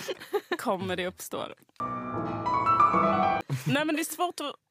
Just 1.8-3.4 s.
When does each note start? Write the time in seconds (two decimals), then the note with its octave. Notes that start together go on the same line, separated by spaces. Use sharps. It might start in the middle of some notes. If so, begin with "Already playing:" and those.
Already playing: B1 B2 D6
2.14 B1 A2 E3
2.46 B5
2.54 C#6
2.66 E6
2.80 D6
2.93 G1 G2 E3 C#6
3.03 E5
3.13 F#5
3.23 G5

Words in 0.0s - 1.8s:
Kommer det uppstår.